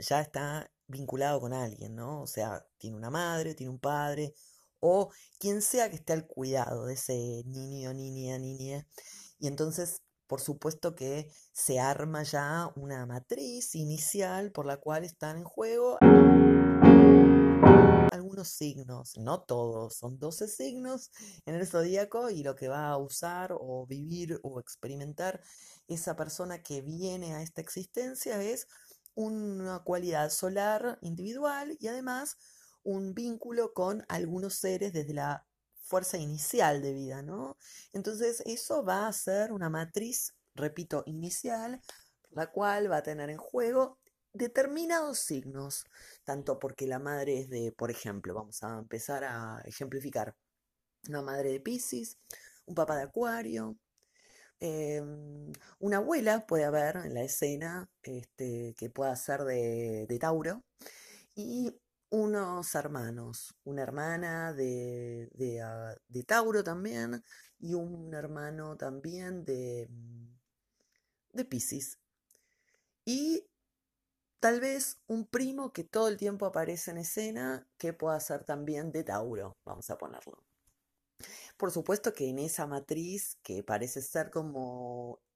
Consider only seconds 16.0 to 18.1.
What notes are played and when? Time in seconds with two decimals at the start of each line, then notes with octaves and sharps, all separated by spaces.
16.01 E2 C#3 F#3 A#3 C#4
16.82 E2 C#3 F#3 A#3 C#4
17.63 F#1 E2 B2 G3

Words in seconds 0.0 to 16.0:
ya está vinculado con alguien, ¿no? O sea, tiene una madre, tiene un padre, o quien sea que esté al cuidado de ese niño, niña, niña. Y entonces, por supuesto que se arma ya una matriz inicial por la cual están en juego